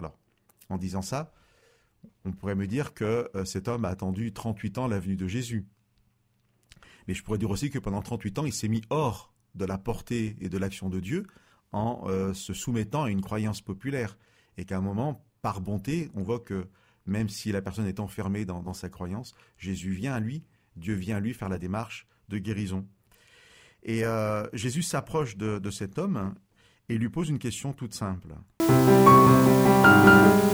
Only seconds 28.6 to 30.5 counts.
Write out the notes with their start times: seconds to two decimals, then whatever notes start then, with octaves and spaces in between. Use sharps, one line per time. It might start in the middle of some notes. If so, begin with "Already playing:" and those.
Already playing: E4
28.69 C3
28.87 G3
29.06 C3 C#6
29.26 C3
29.46 G3
29.65 G3
29.84 G#2 F6
30.03 G3 F6
30.23 G#3